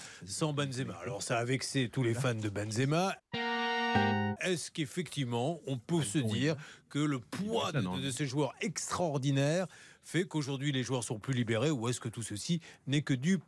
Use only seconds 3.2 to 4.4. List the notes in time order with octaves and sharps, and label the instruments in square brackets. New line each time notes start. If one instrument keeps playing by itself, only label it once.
[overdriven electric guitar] A#3 [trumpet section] F#5 A#5
[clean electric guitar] G#2 [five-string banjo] G4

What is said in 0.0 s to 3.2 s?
sans Benzema. Alors ça a vexé tous les fans de Benzema.